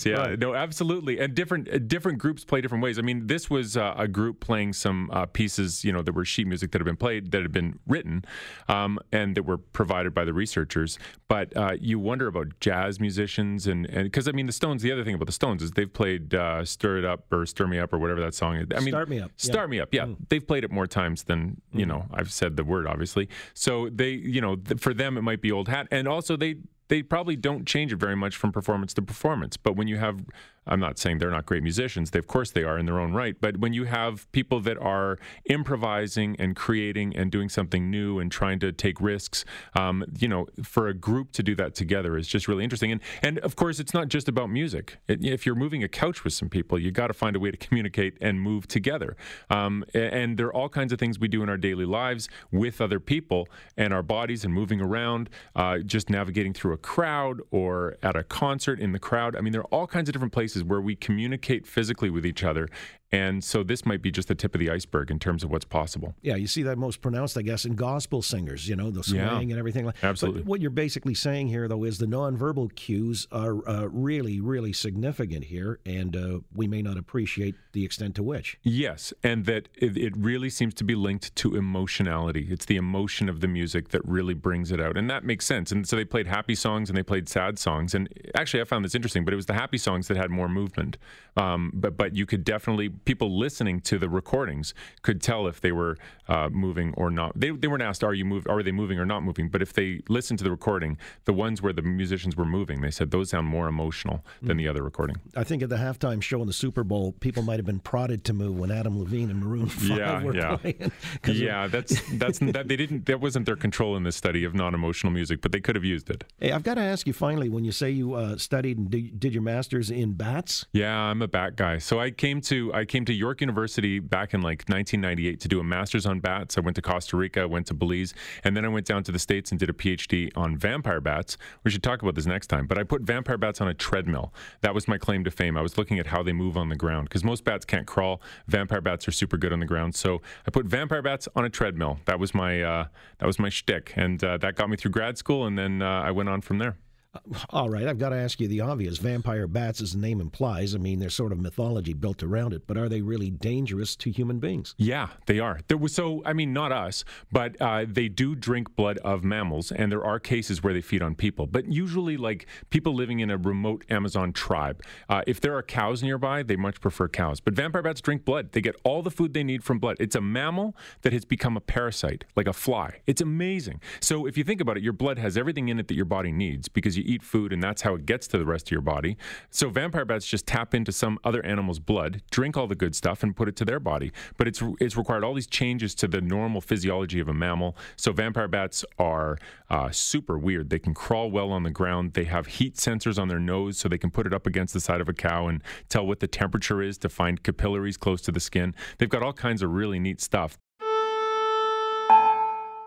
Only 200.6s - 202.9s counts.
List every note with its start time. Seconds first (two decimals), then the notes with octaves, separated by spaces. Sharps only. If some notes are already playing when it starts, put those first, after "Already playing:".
200.83 A4
202.10 A5